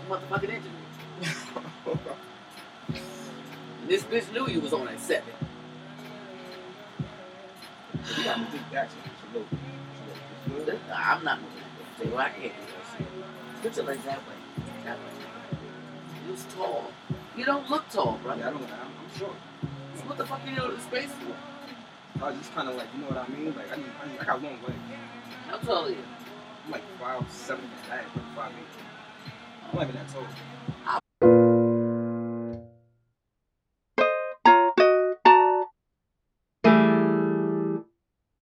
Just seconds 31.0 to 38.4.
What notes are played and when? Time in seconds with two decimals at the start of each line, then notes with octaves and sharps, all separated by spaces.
31.22 A#2 F4 B4
33.98 C5 D#5
34.45 F4 C#5 A#5
34.77 F#4 D#5
35.25 F#4 D5 A5 A#5
36.64 E3 G3 A3 G#4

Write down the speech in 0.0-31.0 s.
the motherfucking interview. This bitch knew you was on at seven. You got to think that shit. It's a little. It's a little. It's good. Nah, I'm not moving that bitch. I can't do that shit. Put your legs that way. That way. Was tall. You don't look tall, bro. Yeah, I don't. I'm, I'm sure. So what the fuck you doing in space for? I was just kind of like, you know what I mean? Like, I need, I, need, I got long legs. How tall are you? I'm like five seven like five eight. I'm not even that tall. I